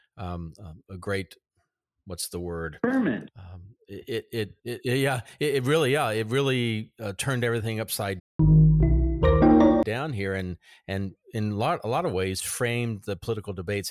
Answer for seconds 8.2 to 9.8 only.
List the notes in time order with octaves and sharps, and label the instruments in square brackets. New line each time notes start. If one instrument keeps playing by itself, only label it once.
[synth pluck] G#1 D#3
B1 E4
A#1 D#2 A#4 C5 D6 A#6
A#3 D#4 F4 C#5 G5
E4 C#5 D5 A#5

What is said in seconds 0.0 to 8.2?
um, um a great what's the word? Ferment. Um, it, it, it, it, yeah, it, really, yeah, it really uh, turned everything upside